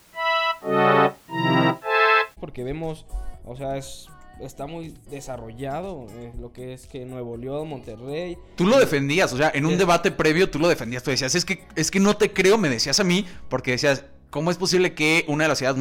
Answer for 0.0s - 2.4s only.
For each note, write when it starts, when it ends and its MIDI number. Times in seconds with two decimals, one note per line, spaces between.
0.16 0.51 76
0.16 0.51 83
0.64 1.06 49
0.64 1.06 55
0.64 1.06 61
0.64 1.06 66
0.64 1.06 69
0.64 1.06 75
1.30 1.70 48
1.30 1.70 51
1.30 1.70 53
1.30 1.70 64
1.30 1.70 82
1.84 2.21 69
1.84 2.21 72
1.84 2.21 76
1.84 2.21 80
1.84 2.21 81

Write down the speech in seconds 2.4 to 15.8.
porque vemos, o sea, es, está muy desarrollado eh, lo que es que Nuevo León, Monterrey, Tú lo defendías, o sea, en un debate previo tú lo defendías, tú decías, es que, es que no te creo, me decías a mí, porque decías, ¿Cómo es posible que una de las ciudades